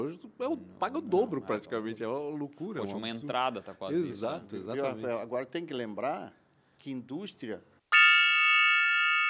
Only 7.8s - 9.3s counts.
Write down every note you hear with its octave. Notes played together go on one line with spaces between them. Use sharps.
D#6 F6 A6 C#7 E7 F7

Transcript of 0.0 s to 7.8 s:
Hoje tu eu pago o dobro praticamente. É uma loucura. é Hoje um uma absurdo. entrada está quase isso. Exato, Viu, exatamente. Rafael? Agora tem que lembrar que indústria